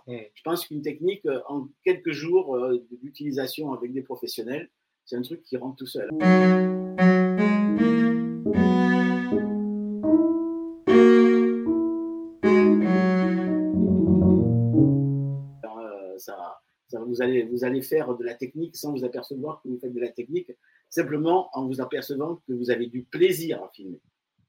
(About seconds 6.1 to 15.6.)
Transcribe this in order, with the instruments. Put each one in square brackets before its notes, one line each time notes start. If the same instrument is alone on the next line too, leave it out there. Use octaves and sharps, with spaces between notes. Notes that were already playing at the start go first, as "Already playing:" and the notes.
Already playing: [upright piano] D#3
[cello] F#3
F#3
G#3
[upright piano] D#3
[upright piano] E3 [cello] A#3
[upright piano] G#3
[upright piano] F#3 [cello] B3
[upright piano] G#3
D#4
E4
[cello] A#3 [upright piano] F#4
[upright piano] E4
[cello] G#3 [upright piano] F#4
[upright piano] D#4
E4
[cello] F#3
[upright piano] F#4
E4
D#4
F#3
G#3
F#3
E3
F#3
E3
F#3
E3
A#2
D#3
C#3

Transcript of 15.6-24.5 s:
Hein. Ça, vous, allez, vous allez faire de la technique sans vous apercevoir que vous faites de la technique, simplement en vous apercevant que vous avez du plaisir à filmer.